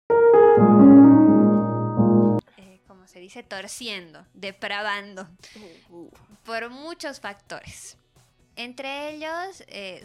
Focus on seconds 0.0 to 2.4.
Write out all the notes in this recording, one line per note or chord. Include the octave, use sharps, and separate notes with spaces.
A#4
G#4
A#2 G#3
C#4
D#4
A#2 G#3
A#2 G#3